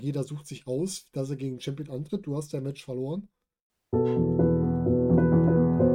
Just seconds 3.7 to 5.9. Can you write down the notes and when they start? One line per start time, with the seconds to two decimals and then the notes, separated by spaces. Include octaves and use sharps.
3.93 B2 A4
4.16 E2
4.39 E2 B4
4.62 B3
4.86 B2 B4
5.10 E2
5.18 B4
5.32 E2
5.48 B4
5.56 B3
5.79 B2 C5